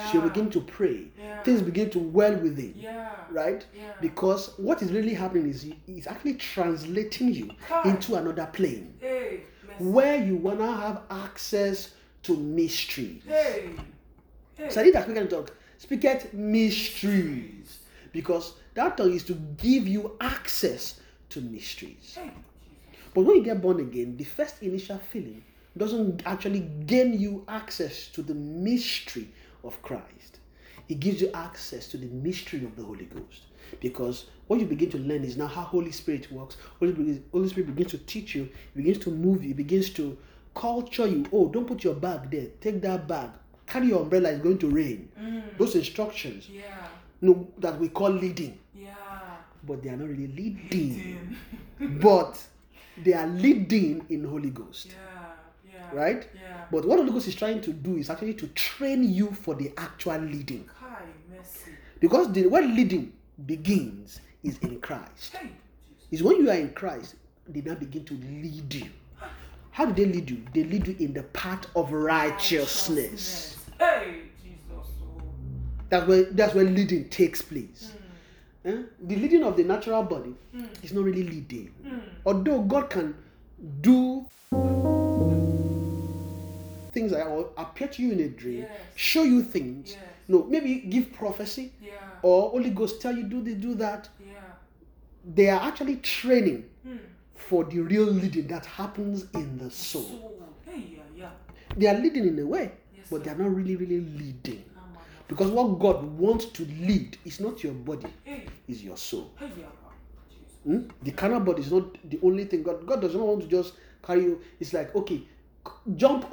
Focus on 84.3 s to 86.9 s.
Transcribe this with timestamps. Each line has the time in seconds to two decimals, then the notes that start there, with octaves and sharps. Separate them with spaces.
84.52 F#2 F#3 C4
84.84 D#4
85.17 F#2 E3